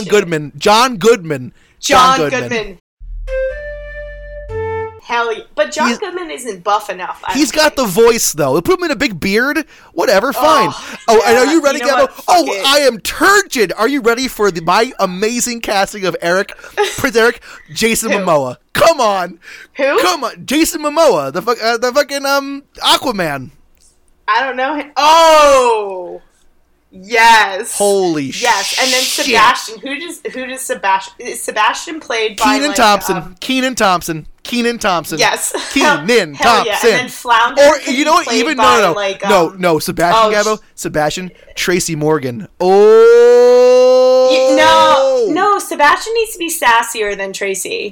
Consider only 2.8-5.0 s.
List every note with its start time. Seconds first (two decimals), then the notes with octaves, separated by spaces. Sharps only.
3.00 D#1
3.27 C5
3.50 F#1 D5
4.49 F#2 A4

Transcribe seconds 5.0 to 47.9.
Hell yeah. But John He's- Goodman isn't buff enough. I He's got the voice though. They put him in a big beard. Whatever, fine. Oh, Oh, and are you ready, You know? Oh, it. I am turgid. Are you ready for the, my amazing casting of Eric, Prince Eric, Jason? Momoa? Come on, Who? come on, Jason Momoa, the fuck, uh, the fucking um Aquaman. I don't know. him. Oh, yes. Holy Yes, and then shit. Sebastian. Who does who does Sebastian? Is Sebastian played by Kenan like, Thompson. um, Kenan Thompson. Kenan Thompson. yes, Kenan Hell yeah. Thompson. And then Flounder. Or you know what? Even no, by, no, no, like, no, um, no. Sebastian oh, Gabbo. sh- Sebastian Tracy Morgan. Oh You- no, no. Sebastian needs to be sassier than Tracy.